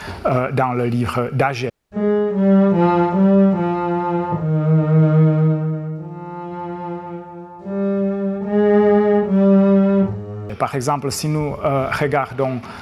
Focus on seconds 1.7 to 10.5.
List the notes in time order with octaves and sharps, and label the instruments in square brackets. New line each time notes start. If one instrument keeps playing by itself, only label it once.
[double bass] G#3
G3
F3
G3
F3
D#3
F3
G3
G#3
G3
G#2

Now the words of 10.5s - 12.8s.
Par exemple, si nous euh, regardons